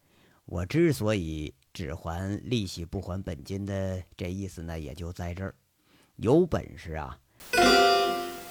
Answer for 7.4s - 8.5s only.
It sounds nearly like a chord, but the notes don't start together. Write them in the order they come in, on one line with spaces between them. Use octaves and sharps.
B4 F4 C4 G4